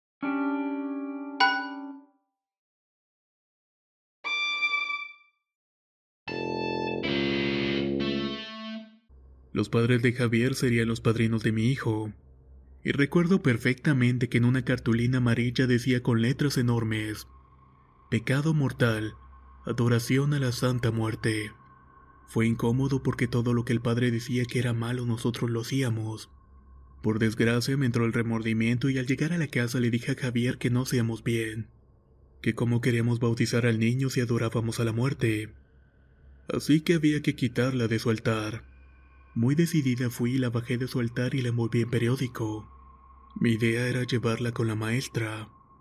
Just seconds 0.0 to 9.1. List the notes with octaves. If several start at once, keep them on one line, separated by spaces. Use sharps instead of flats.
C#4 D4 G4
G5 B5 F#6
D6
F1 A5
C#2 E4 G4
A3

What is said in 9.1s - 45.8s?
Los padres de Javier serían los padrinos de mi hijo. Y recuerdo perfectamente que en una cartulina amarilla decía con letras enormes, Pecado mortal, adoración a la Santa Muerte. Fue incómodo porque todo lo que el padre decía que era malo nosotros lo hacíamos. Por desgracia me entró el remordimiento y al llegar a la casa le dije a Javier que no hacíamos bien que cómo queríamos bautizar al niño si adorábamos a la muerte. Así que había que quitarla de su altar. Muy decidida fui y la bajé de su altar y la envolví en periódico. Mi idea era llevarla con la maestra.